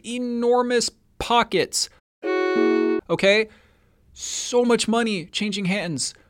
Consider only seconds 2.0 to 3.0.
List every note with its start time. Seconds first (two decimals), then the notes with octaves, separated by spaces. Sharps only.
2.24 E4 F#4 G#4 C#5
2.56 A#3 E4 G#4